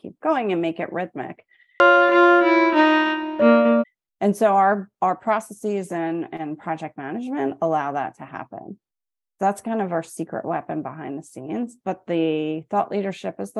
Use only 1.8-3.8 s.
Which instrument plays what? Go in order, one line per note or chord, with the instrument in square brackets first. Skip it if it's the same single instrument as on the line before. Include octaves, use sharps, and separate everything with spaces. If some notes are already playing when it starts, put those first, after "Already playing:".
Already playing: [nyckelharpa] F4 [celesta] C#5
[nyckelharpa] F4
E4
D#4
[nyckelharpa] A#3 [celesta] D5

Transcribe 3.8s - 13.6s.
And so our our processes and and project management allow that to happen. That's kind of our secret weapon behind the scenes, but the thought leadership is the